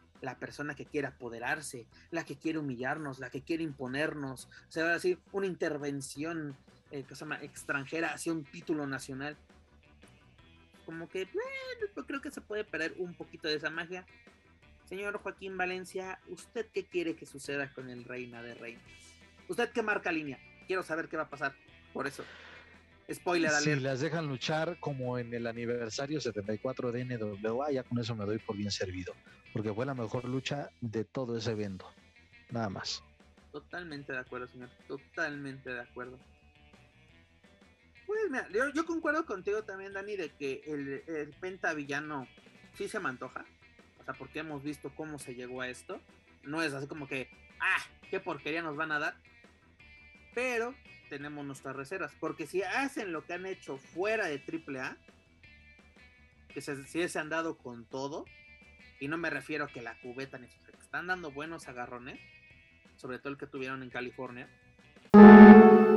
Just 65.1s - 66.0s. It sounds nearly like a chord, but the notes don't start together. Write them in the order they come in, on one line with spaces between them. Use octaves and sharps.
G#3 A4 F#4 A3